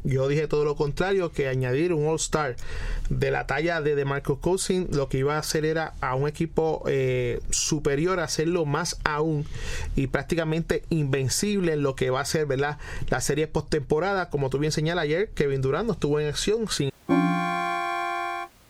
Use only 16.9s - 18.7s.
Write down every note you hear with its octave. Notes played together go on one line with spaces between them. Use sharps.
F3 C#4 D4 F4 G5 C#6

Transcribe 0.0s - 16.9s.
Yo dije todo lo contrario, que añadir un All-Star de la talla de DeMarcus Cousins lo que iba a hacer era a un equipo superior, hacerlo más aún y prácticamente invencible en lo que va a ser ¿verdad? la serie postemporada, como tú bien señalas ayer, Kevin Durant no estuvo en acción, sin